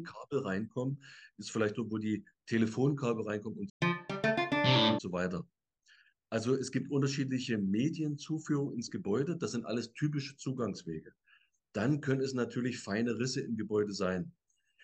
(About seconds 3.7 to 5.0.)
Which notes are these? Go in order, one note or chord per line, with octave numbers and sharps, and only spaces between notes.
F3
G3
A3
F4
D4
C3
A2